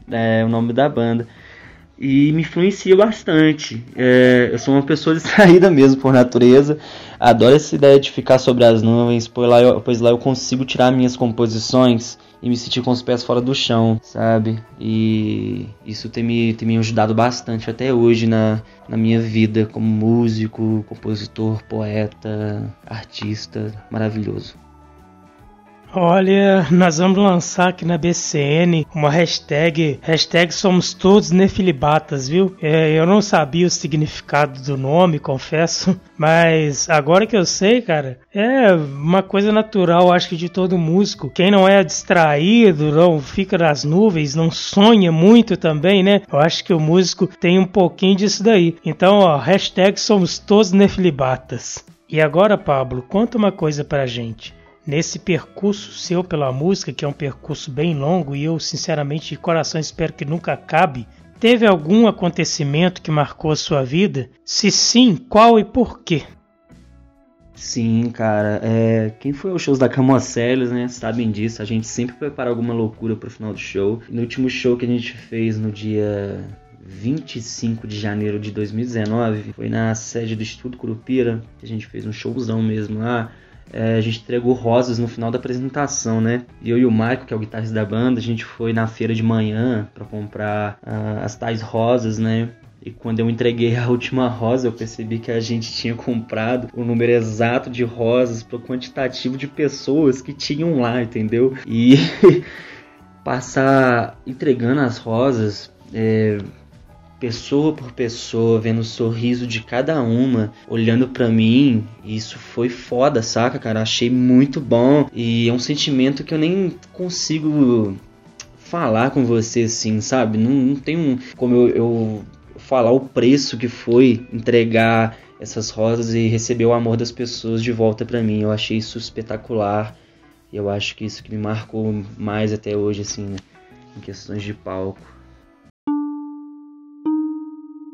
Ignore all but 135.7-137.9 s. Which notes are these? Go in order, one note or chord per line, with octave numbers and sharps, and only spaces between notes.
D4
D#4